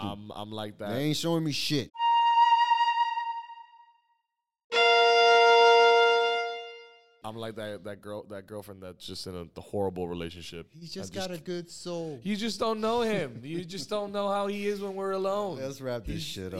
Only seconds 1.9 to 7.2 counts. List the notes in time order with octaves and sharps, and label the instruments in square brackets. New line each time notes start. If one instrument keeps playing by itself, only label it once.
[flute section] A#5
[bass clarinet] A#4 [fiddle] F5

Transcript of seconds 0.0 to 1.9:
I'm I'm like that. they ain't showing me shit.